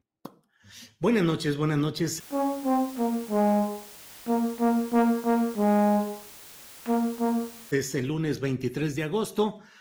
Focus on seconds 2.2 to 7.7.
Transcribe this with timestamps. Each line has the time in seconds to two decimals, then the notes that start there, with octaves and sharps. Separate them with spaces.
2.32 C#4
2.65 C4
2.98 A#3
3.31 G#3
4.28 A#3
4.60 A#3
4.92 A#3
5.25 A#3
5.58 G#3
6.88 A#3
7.20 A#3